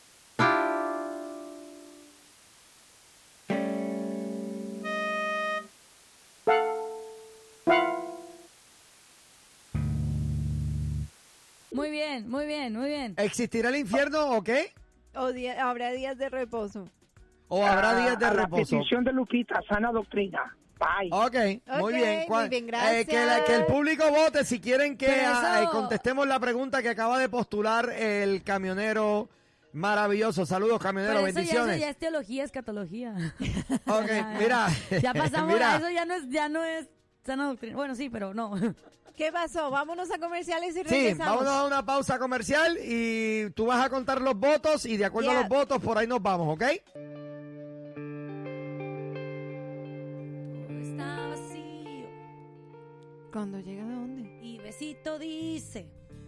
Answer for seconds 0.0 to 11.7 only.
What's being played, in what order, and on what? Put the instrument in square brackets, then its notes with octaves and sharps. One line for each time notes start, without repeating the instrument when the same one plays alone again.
[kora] D4 E4 F4 G4
[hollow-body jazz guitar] G3 A3 C#4
[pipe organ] D#5
[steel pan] A4 F5 F#5
E4 F4 F5 F#5
[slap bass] D2 G#2 B2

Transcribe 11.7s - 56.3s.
Muy bien, muy bien, muy bien. ¿Existirá el infierno o qué? O día- habrá días de reposo. ¿O habrá Ah, días de a La reposo? petición de Lupita, sana doctrina. Bye. Ok, muy bien. muy ¿Cuál- bien, eh, gracias. que, la- que el público vote si quieren que ah, eso- eh, contestemos la pregunta que acaba de postular el camionero maravilloso. Saludos, camionero, eso ya, eso bendiciones. ya es teología, escatología. Ok, mira. Ya pasamos, Mira. a eso ya no es, ya no es sana doctrina. Bueno, sí, pero no. ¿Qué pasó? Vámonos a comerciales y Sí, regresamos. vámonos a una pausa comercial y tú vas a contar los votos y de acuerdo a los votos por ahí nos vamos, ¿ok? ¿Cuando llega de dónde? Y besito dice,